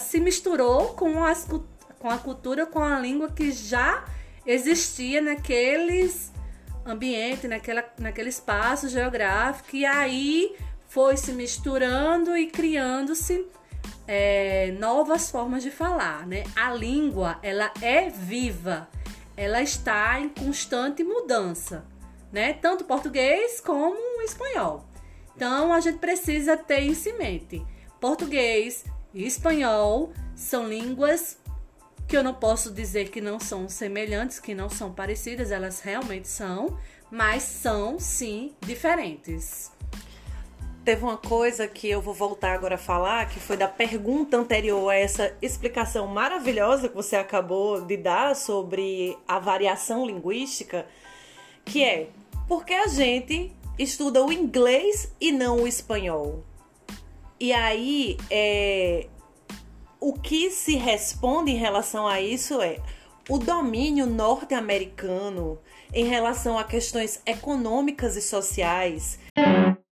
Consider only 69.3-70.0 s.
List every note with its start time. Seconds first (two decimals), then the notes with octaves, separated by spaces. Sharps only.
69.37 D4
69.41 C#4
69.46 G3
69.50 F#3
69.54 F#4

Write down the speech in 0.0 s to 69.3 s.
se misturou com, as, com a cultura, com a língua que já existia naqueles ambiente, naquela, naquele espaço geográfico, e aí foi se misturando e criando-se é, novas formas de falar, né? A língua, ela é viva, ela está em constante mudança, né? Tanto português como espanhol. Então, a gente precisa ter isso em mente. Português e espanhol são línguas que eu não posso dizer que não são semelhantes, que não são parecidas, elas realmente são, mas são sim diferentes. Teve uma coisa que eu vou voltar agora a falar, que foi da pergunta anterior a essa explicação maravilhosa que você acabou de dar sobre a variação linguística, que é por que a gente estuda o inglês e não o espanhol? E aí, é, o que se responde em relação a isso é o domínio norte-americano em relação a questões econômicas e sociais,